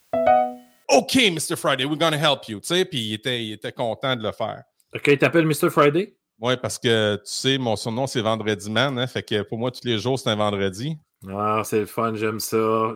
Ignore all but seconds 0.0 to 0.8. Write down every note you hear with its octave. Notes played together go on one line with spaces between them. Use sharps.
B3 E5
D#5 F#5